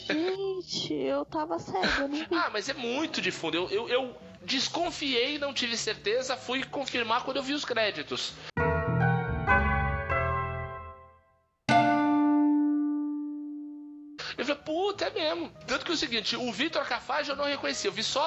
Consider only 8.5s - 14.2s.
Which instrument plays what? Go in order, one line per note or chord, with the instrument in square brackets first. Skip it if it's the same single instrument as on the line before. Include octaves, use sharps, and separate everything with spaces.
[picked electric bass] E2 D#3 C4 [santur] A3 A#4
[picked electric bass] B2 E3
[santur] F#5 G5
[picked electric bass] A#1 D#2
[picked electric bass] F1 C#2 G#3 [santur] G4 B4 C#5
[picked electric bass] E1 [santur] C5 E5
[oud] D4 F5